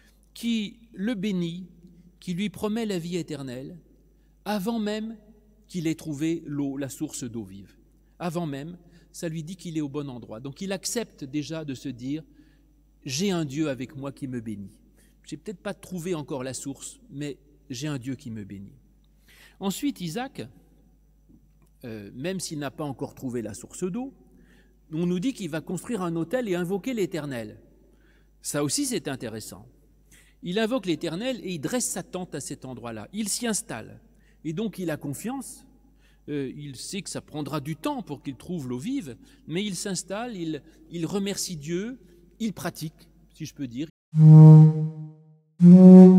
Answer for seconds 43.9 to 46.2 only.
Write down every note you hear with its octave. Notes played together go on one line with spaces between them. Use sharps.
D#3
F3
F#3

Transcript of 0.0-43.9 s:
qui le bénit, qui lui promet la vie éternelle, avant même qu'il ait trouvé l'eau, la source d'eau vive. Avant même, ça lui dit qu'il est au bon endroit. Donc il accepte déjà de se dire, j'ai un Dieu avec moi qui me bénit. J'ai peut-être pas trouvé encore la source, mais j'ai un Dieu qui me bénit. Ensuite, Isaac, euh, même s'il n'a pas encore trouvé la source d'eau, on nous dit qu'il va construire un hôtel et invoquer l'Éternel. Ça aussi, c'est intéressant. Il invoque l'Éternel et il dresse sa tente à cet endroit-là. Il s'y installe. Et donc, il a confiance. Euh, il sait que ça prendra du temps pour qu'il trouve l'eau vive, mais il s'installe, il, remercie Dieu, il pratique si je peux dire.